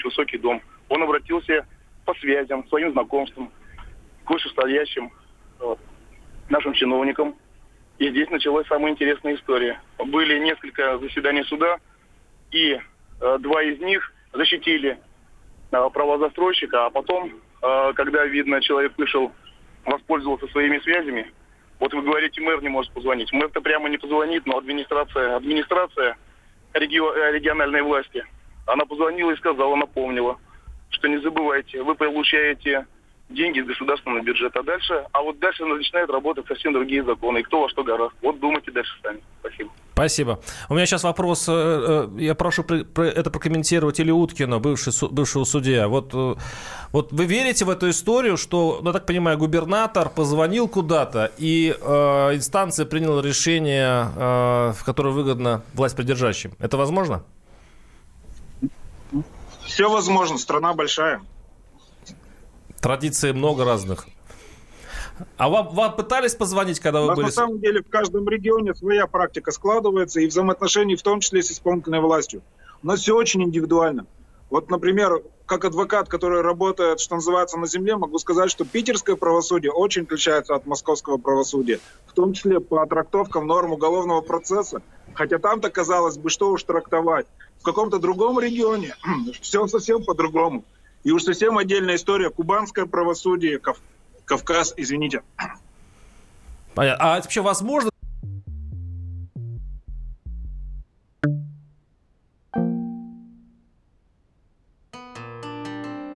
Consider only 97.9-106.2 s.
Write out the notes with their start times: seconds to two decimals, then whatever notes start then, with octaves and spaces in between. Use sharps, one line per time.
98.03 D1
98.23 G2
98.47 D2
98.72 F2
99.36 A#2
99.57 F#1
99.88 E1
100.26 A1
100.45 F#1
101.24 D3
102.54 F3 A#3 G5
104.93 B3
105.15 A#2
105.43 D4
105.65 G3
105.84 C4